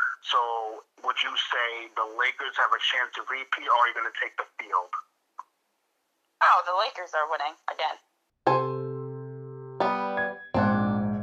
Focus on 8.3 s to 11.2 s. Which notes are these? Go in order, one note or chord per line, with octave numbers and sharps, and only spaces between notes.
C3 A4 C5 G#5
G3 B3
G#6
A#1 G#2 C4 D4 F#5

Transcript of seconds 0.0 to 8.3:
So, would you say the Lakers have a chance to repeat, or are you going to take the field? Oh, the Lakers are winning again,